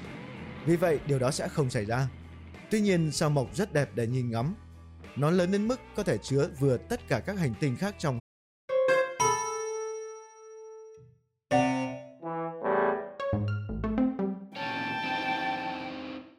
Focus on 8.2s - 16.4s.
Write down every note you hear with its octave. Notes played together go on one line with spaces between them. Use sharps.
C5 C#5
F4 C5 G#6
G#4 A4 B5
C3 D5 F#5
E3
E2 A2 G3
C#5
G#2
F6
A1
A3
C4
G3
A#2 C#4 C#5 G5 A5
C4 D#4 E4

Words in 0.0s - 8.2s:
Vì vậy, điều đó sẽ không xảy ra. Tuy nhiên, sao mộc rất đẹp để nhìn ngắm. Nó lớn đến mức có thể chứa vừa tất cả các hành tinh khác trong